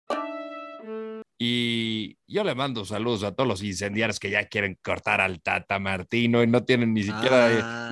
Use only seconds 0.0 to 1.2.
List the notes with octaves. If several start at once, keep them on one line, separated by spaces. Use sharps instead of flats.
D4 D#4 D5 E5
A3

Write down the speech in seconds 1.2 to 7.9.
Y yo le mando saludos a todos los incendiarios que ya quieren cortar al Tata Martino y no tienen ni siquiera Ah.